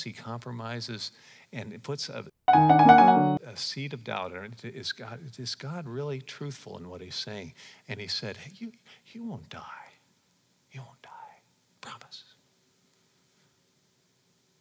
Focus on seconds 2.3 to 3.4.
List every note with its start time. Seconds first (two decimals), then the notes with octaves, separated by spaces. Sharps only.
2.48 F#5
2.53 D#3 G#5
2.69 D4 F#5
2.79 G#5
2.85 A#3 F#5
2.98 F#3 G#5
3.08 F#5
3.16 D3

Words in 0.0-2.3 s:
He compromises and it puts a,